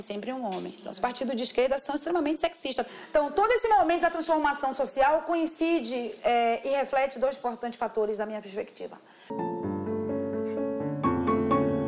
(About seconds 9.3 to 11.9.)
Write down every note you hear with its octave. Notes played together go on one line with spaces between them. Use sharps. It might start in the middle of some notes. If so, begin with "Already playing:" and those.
Already playing: A3 C#4 A#5
F3 A5
G2
A3
C#4
A3
C#4
D3
F2 C#6
A3 C#6
C#4 C#6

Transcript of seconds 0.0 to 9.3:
sempre um homem. Então, os partidos de esquerda são extremamente sexistas. Então, todo esse momento da transformação social coincide é, e reflete dois importantes fatores da minha perspectiva.